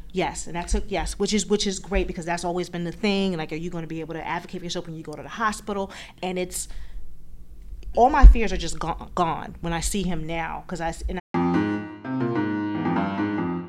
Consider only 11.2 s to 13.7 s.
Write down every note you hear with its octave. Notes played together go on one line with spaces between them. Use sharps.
F2
G#2
C3
A#2
G#2
E2
F2
G2
G#2
F2